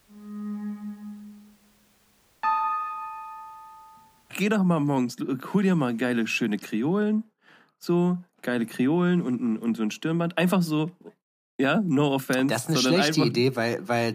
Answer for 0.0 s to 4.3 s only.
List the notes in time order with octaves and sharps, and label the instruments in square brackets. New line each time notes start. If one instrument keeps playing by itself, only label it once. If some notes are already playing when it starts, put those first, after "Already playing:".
[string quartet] G#3
[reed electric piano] A5 D#6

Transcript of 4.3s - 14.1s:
geh doch mal morgens, hol dir mal geile, schöne Kreolen, so, geile Kreolen und, ein- und so ein Stirnband. Einfach so, ja, no offense. das ist eine schlechte Idee, weil, weil